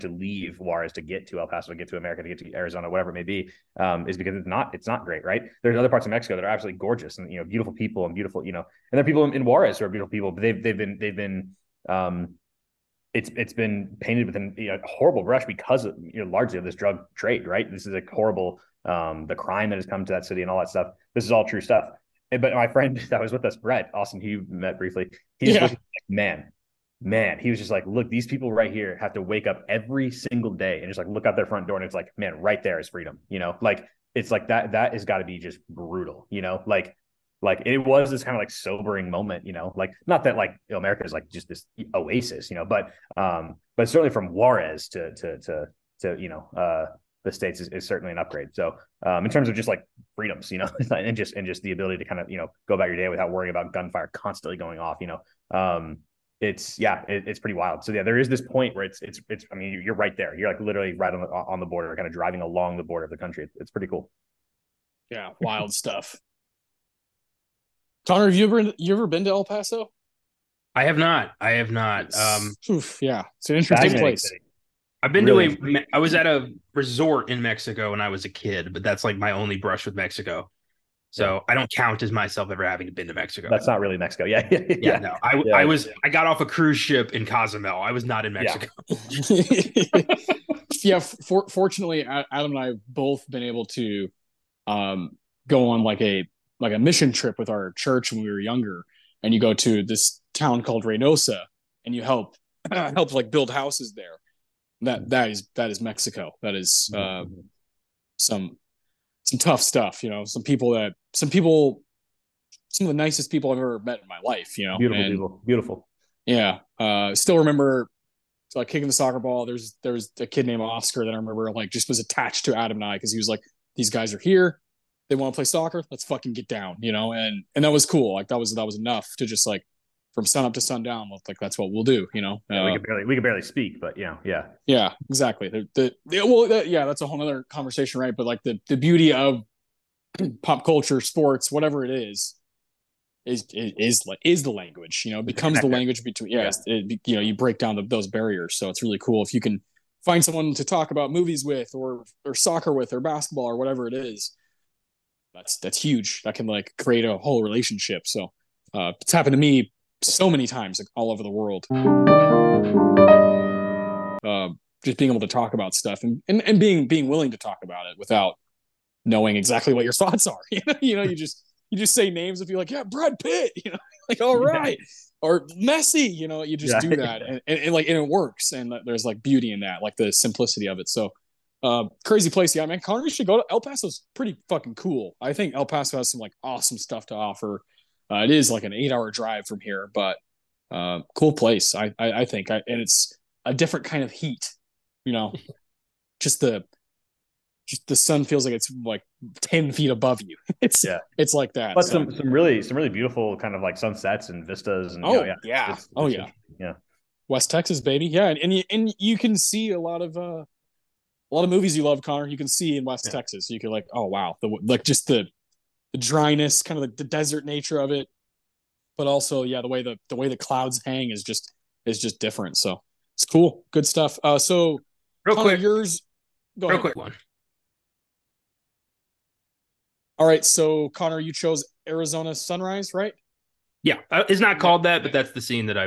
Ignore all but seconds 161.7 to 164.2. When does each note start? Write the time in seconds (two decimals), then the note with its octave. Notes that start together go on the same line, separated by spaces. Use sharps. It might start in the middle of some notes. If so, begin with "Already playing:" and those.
Already playing: C3
161.85 G3 D4
162.07 D#3 D5
162.29 A#3 F4
162.52 G#2
162.74 G3 D4 F4
162.97 G2 D5
163.08 D#5